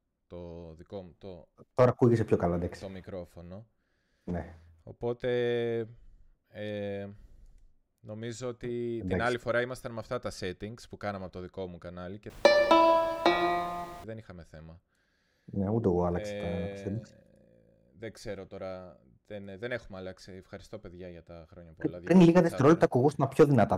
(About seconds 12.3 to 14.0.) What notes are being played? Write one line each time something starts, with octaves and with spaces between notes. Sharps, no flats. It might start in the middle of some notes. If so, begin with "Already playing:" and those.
D5
E4
F3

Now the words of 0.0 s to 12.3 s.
το δικό μου το, Τώρα ακούγεσαι πιο καλά, εντάξει. το μικρόφωνο. Ναι. Οπότε ε, νομίζω ότι την Εντάξει. άλλη φορά ήμασταν με αυτά τα settings που κάναμε από το δικό μου κανάλι και